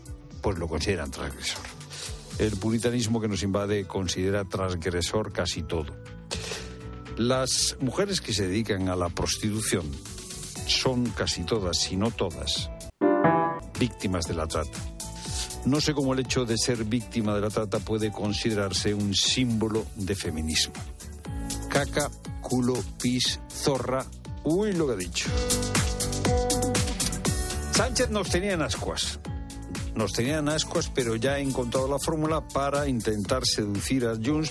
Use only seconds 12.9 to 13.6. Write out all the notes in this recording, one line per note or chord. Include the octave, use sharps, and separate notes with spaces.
G3 D4 F4
E3